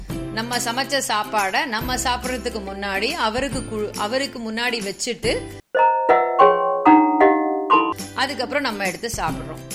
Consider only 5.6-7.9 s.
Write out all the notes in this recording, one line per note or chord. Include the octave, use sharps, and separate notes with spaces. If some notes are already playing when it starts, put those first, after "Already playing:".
C5 D#5 A#5
F4 B4 D#5 E5 F#5 E6
G#4 C#5 G5 C6 C#6
D4 D#4 F4 F#5 A#5 D#6
G4 D#5 F5 F#5
E4 A4 A5 B5 C6 D6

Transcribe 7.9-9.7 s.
அதுக்கப்புறம் நம்ம எடுத்து சாப்பிட்றோம்.